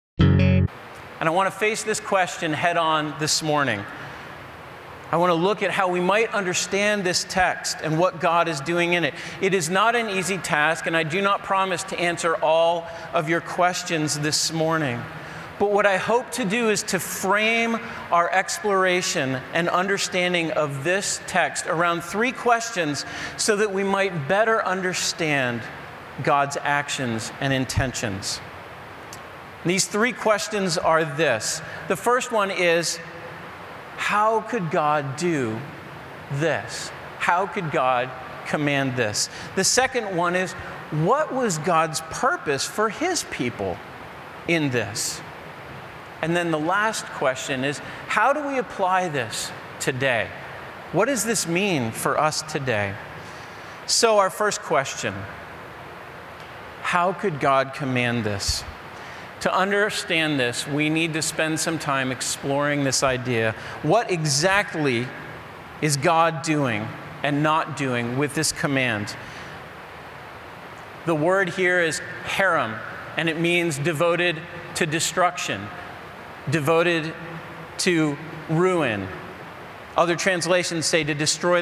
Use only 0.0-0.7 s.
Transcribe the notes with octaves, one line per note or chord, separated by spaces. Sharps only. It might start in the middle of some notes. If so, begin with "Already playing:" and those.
F#2 C#3 E3
F#3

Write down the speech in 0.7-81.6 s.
And I want to face this question head on this morning. I want to look at how we might understand this text and what God is doing in it. It is not an easy task, and I do not promise to answer all of your questions this morning. But what I hope to do is to frame our exploration and understanding of this text around three questions so that we might better understand God's actions and intentions. These three questions are this. The first one is how could God do this? How could God command this? The second one is what was God's purpose for his people in this? And then the last question is how do we apply this today? What does this mean for us today? So, our first question How could God command this? To understand this, we need to spend some time exploring this idea. What exactly is God doing and not doing with this command? The word here is herem, and it means devoted to destruction, devoted to ruin. Other translations say to destroy